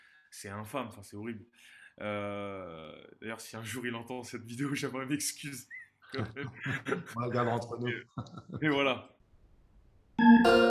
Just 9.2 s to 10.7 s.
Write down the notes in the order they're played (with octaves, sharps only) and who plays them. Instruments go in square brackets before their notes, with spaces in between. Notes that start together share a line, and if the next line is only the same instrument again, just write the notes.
[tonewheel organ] A#3 A5 G#6
[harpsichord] A#3 F4 [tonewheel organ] C5 F6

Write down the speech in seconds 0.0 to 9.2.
c'est infâme, enfin, c'est horrible. Euh, d'ailleurs si un jour il entend cette vidéo, j'aimerais m'excuser. On regarde entre nous. et, voilà.